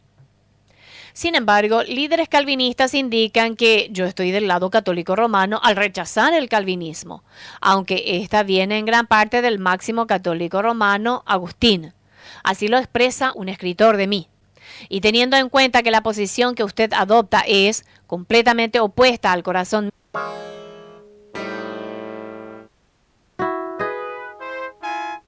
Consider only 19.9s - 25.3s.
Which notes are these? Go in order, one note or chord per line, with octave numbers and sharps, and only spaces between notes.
E3 F3 G#3 A#3 C#5 F5
A2 F3 G3 D#4 C5
E4 F#4
G#4 B4 D#5
E4 C5
E4 F4 G#5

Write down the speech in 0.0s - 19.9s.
Sin embargo, líderes calvinistas indican que yo estoy del lado católico romano al rechazar el calvinismo, aunque esta viene en gran parte del máximo católico romano, Agustín. Así lo expresa un escritor de mí. Y teniendo en cuenta que la posición que usted adopta es completamente opuesta al corazón